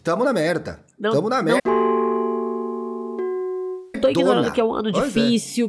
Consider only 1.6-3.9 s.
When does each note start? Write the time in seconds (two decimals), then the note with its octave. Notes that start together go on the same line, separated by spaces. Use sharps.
1.65 A#3 F#4 G4 A4 G#5 C6
3.19 F#4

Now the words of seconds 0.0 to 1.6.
Estamos na merda. Não, tamo na merda.